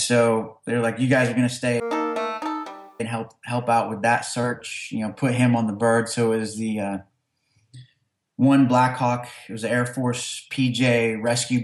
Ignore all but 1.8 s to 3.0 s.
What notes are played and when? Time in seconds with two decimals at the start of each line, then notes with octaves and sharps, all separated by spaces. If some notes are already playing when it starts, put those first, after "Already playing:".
Already playing: A#3
1.91 D#4 A4
2.16 A3
2.42 D#4 A4
2.66 G3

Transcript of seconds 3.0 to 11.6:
and help help out with that search. You know, put him on the bird." So it was the uh, one Blackhawk. It was an Air Force PJ rescue